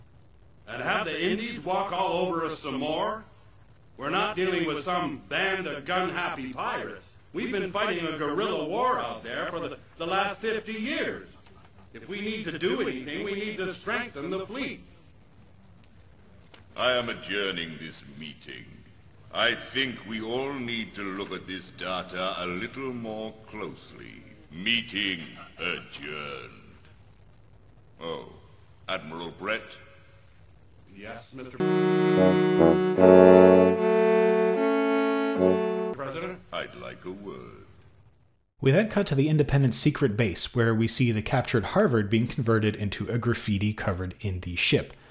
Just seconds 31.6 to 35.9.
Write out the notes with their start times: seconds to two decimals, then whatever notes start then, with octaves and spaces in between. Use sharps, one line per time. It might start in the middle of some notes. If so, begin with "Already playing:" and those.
Already playing: D#3 F#3
32.17 F#2
32.58 E2
32.97 F#2 F#3 A3
33.78 F#3 A3
34.58 A3 C#4
35.38 F#2 F#3 A3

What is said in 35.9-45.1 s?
President? I'd like a word. We then cut to the Independence secret base, where we see the captured Harvard being converted into a graffiti covered Indy ship.